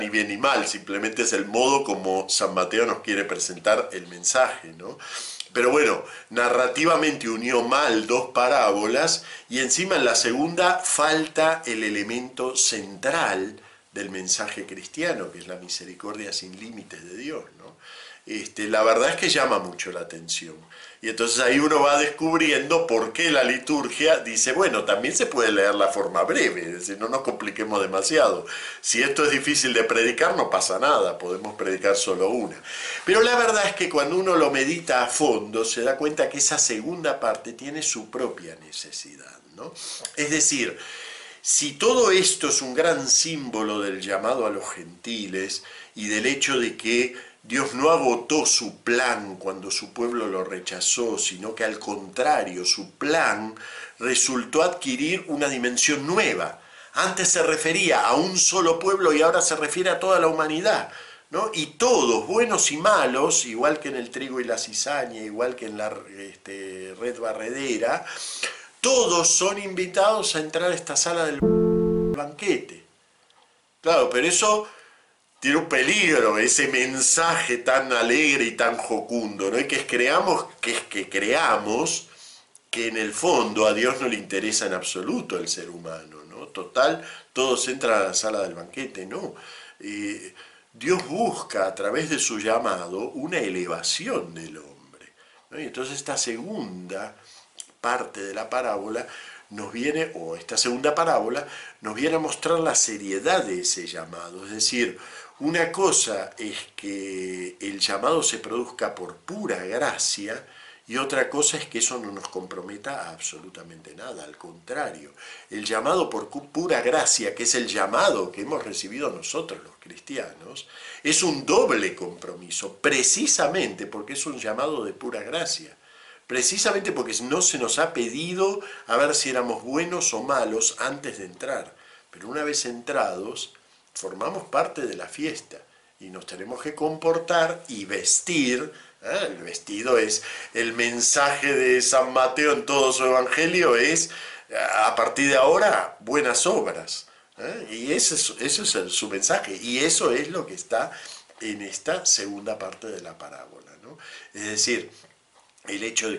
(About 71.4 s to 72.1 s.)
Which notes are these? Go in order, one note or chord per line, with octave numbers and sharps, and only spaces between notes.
F3 A3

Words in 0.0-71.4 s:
ni bien ni mal, simplemente es el modo como San Mateo nos quiere presentar el mensaje, ¿no? Pero bueno, narrativamente unió mal dos parábolas y encima en la segunda falta el elemento central del mensaje cristiano, que es la misericordia sin límites de Dios, ¿no? Este, la verdad es que llama mucho la atención. Y entonces ahí uno va descubriendo por qué la liturgia dice, bueno, también se puede leer la forma breve, es decir, no nos compliquemos demasiado. Si esto es difícil de predicar, no pasa nada, podemos predicar solo una. Pero la verdad es que cuando uno lo medita a fondo, se da cuenta que esa segunda parte tiene su propia necesidad. ¿no? Es decir, si todo esto es un gran símbolo del llamado a los gentiles y del hecho de que Dios no agotó su plan cuando su pueblo lo rechazó, sino que al contrario, su plan resultó adquirir una dimensión nueva. Antes se refería a un solo pueblo y ahora se refiere a toda la humanidad. ¿no? Y todos, buenos y malos, igual que en el trigo y la cizaña, igual que en la este, red barredera, todos son invitados a entrar a esta sala del